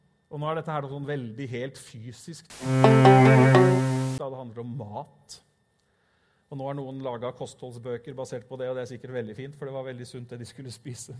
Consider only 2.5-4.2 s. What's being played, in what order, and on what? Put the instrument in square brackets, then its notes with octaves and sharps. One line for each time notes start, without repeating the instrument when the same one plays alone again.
[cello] C3
[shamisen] A3
G3
A3
F#3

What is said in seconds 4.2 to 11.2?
Da. Det handler om mat. Og nå har noen laga kostholdsbøker basert på det, og det er sikkert veldig fint, for det var veldig sunt, det de skulle spise.